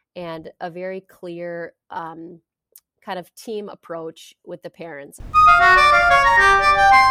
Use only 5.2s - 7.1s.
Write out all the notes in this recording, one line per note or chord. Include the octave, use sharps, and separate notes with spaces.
D#6
F5
F#4
D5
F5
C#5
A#5
G4
D5
G5
C6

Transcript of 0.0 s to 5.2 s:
and a very clear um, kind of team approach with the parents.